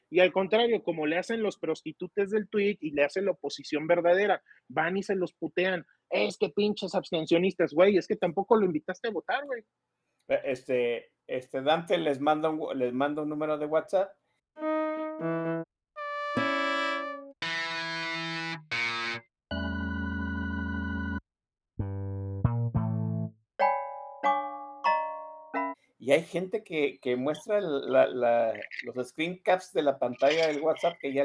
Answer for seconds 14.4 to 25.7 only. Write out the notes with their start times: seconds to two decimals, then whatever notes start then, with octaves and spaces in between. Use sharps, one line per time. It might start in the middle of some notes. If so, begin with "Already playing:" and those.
14.59 D#4
15.20 E3
15.98 D5
16.37 C#4 E4
17.43 E3
18.72 A#2
19.51 E2 G3 A3 C#4 B5 F#6
21.79 G2
22.44 A#2
22.75 A2 E3 A3
23.59 C#5 D5 F5 G5 G#5 B5
24.23 D4 C#5 F5 G#5 C#6 D6
24.84 D5 D#5 F5 A#5 C6 C#6
25.54 C#4 A#4 E5 F5 B5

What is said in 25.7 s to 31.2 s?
y hay gente que, muestra los screen caps de la pantalla del WhatsApp que ya